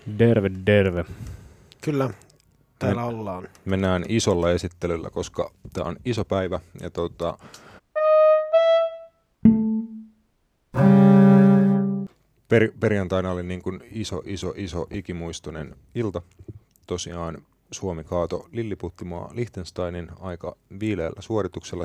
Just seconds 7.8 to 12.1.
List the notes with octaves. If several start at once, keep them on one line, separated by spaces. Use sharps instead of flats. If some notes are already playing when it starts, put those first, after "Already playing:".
D#5
E5
A3
C#3 G3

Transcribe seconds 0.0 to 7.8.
Derve, derve. Kyllä, täällä Me, ollaan. Mennään isolla esittelyllä, koska tämä on iso päivä ja tota,